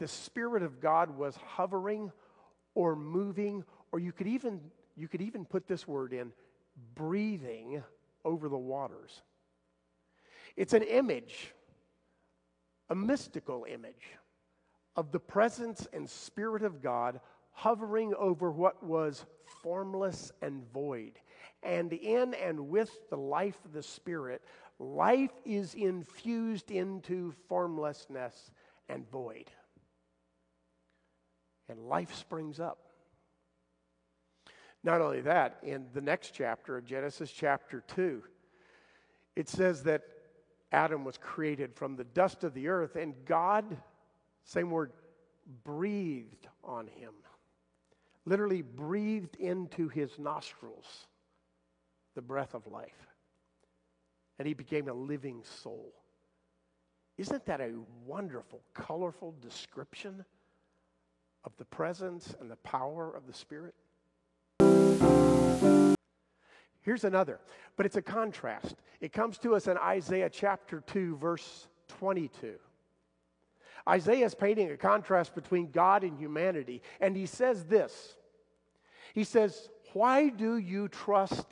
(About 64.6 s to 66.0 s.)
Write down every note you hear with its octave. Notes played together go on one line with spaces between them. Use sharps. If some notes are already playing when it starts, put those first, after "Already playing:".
Already playing: E3 G3 C4 E4 G4
D2 C3 F3 C4 G4
D3 G3 D4 F4